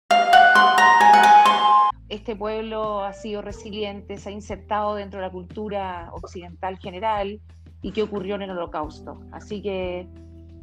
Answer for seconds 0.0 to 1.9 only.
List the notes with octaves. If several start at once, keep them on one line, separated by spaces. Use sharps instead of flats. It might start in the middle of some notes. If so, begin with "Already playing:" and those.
F5
F#5
C6
A#5
G#5
F#5
G#5
C6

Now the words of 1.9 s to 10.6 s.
este pueblo ha sido resiliente, se ha insertado dentro de la cultura occidental general, y qué ocurrió en el holocausto. Así que